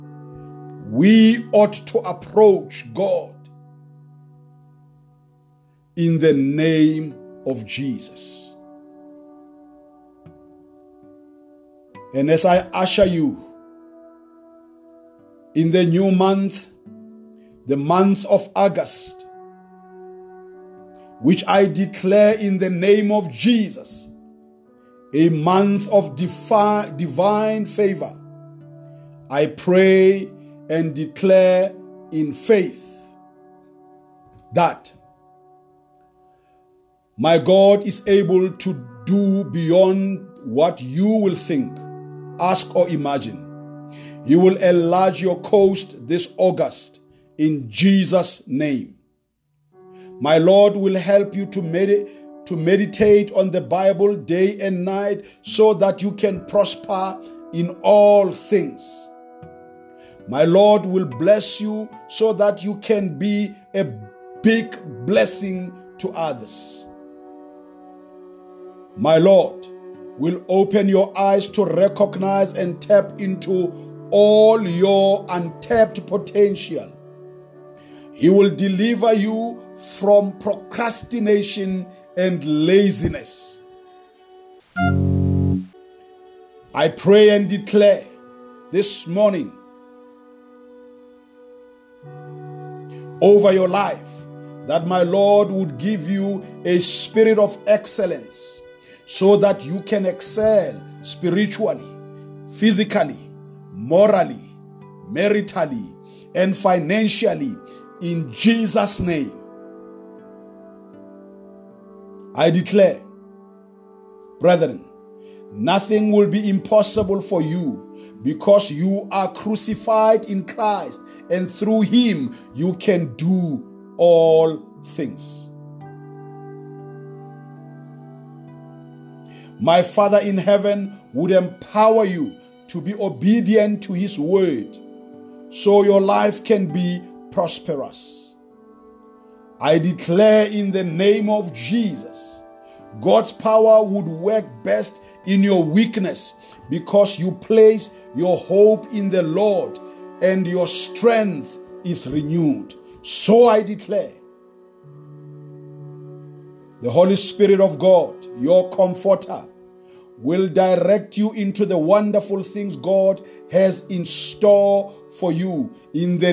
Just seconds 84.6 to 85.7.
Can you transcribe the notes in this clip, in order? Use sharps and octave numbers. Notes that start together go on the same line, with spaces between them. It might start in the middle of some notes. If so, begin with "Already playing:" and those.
F#2 C#3 F5